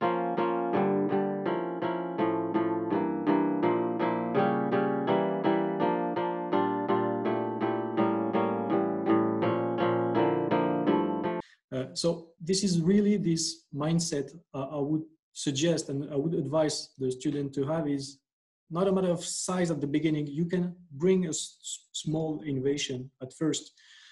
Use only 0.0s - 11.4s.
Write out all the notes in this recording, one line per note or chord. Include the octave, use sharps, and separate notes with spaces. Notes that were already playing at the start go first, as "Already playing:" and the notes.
F3 A#3 C#4 F4
F3 A#3 C#4 F4
G2 D3 G3
G2 D3 G3
F3 C#4 E4 A#4
F3 C#4 E4 A#4
A2 F3 A3
A2 F3 A3
G2 E3 A#3
G2 E3 A#3
A#2 F3 A#3 E4
A#2 F3 A#3 E4
C#3 G3 C#4 G4
C#3 G3 C#4 G4
E3 G3 A#3 E4
E3 G3 A#3 E4
F3 A#3 D4
F3 A#3 D4
A#2 G3 D4 F4
A#2 G3 D4 F4
A#2 A3 E4 G4
A#2 A3 E4 G4
A2 G3 A#3 C#4
A2 G3 A#3 C#4
A2 E3 G3
A2 E3 G3
A#2 F3 C#4
A#2 F3 C#4
D3 F3 A#3 E4
D3 F3 A#3 E4
G2 F3 A3 E4
F3 A3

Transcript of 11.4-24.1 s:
Uh, so this is really this mindset uh, I would suggest and I would advise the student to have is not a matter of size at the beginning. You can bring a s- small innovation at first,